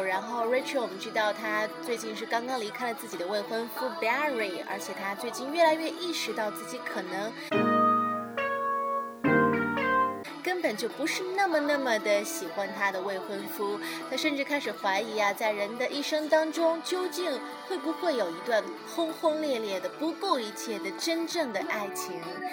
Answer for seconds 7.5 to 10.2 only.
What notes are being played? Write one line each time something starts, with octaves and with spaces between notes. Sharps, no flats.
A#2 G#3 D#4 D#5
C#5
G2 D#3 A#3 C5
A#4
C#5
C5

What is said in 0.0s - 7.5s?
然后 Rachel 我们知道她最近是刚刚离开了自己的未婚夫 Barry，而且她最近越来越意识到自己可能